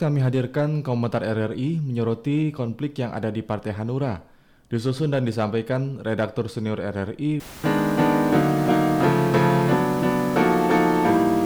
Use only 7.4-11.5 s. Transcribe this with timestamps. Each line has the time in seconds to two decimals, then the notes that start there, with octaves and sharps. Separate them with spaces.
7.64 D#3 G#3 B3 D4
7.98 D#3 G#3 B3 D4
8.32 D3 F#3 A#3 D#4
8.67 D3 F#3 A#3 D#4
9.00 C#3 F3 A3
9.34 C#3 F3 A3
9.68 F#3 B3 D4
10.02 F#3 B3 D4
10.36 F3 A#3 D#4 F#4 A4
10.69 F3 A#3 D#4 F#4 A4
11.04 A2 E3 G3 A#3 D#4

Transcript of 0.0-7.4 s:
kami hadirkan komentar RRI menyoroti konflik yang ada di Partai Hanura, disusun dan disampaikan redaktur senior RRI